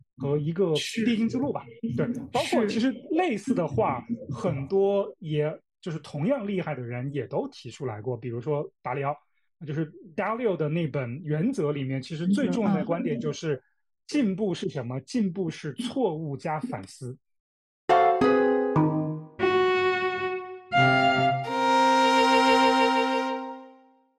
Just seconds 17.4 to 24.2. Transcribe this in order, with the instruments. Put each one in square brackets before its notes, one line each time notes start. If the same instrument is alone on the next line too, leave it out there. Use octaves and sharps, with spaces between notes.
[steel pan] F#4 [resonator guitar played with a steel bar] A4 C5 F5
[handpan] C4 [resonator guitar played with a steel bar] G#4 B4
[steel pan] D#3
[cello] F#4
C3 F5
[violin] C4 A#4